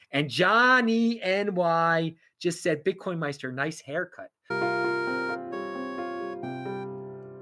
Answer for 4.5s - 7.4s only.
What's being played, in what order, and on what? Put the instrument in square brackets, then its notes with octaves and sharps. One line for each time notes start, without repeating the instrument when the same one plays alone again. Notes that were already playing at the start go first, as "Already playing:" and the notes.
Already playing: [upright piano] C3 G3 F4 [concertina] A#4
[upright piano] F4
F4
C4
F4
[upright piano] G3 [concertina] C#5
[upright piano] C4
F4
G3
[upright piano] C3 [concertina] G5
[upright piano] G3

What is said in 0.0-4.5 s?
And Johnny NY just said, Bitcoin Meister, nice haircut.